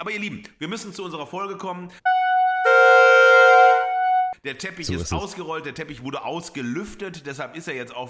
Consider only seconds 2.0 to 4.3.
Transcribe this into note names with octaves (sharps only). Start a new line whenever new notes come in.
F#5
A#4 C5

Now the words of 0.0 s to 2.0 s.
Aber ihr Lieben, wir müssen zu unserer Folge kommen.